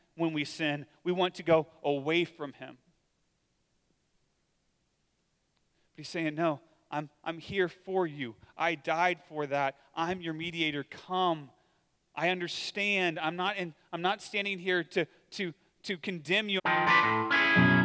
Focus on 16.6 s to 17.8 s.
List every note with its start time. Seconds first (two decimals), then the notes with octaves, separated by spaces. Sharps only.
16.65 D#3 F3
16.87 F3 D4 B4 A#5 C6 D6
17.03 A2
17.31 C#4 E4 G#4
17.56 F#2 B2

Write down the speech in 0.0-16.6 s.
when we sin, we want to go away from him. But he's saying, No, I'm, I'm here for you. I died for that. I'm your mediator. Come. I understand. I'm not, in, I'm not standing here to, to, to condemn you.